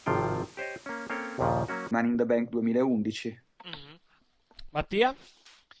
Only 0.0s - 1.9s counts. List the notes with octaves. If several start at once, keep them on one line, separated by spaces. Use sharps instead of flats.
G#1 A2 C3 F3 F4 G5
G4 C5 C#5 D#5
A#3 C#4
A#3 C4 C#4 A4 C#5 G5
A#1 D#2 A#2 C#3 F3
F#3 A#3 C#4 F#4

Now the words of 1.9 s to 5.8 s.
Money in the Bank 2011. Mattia?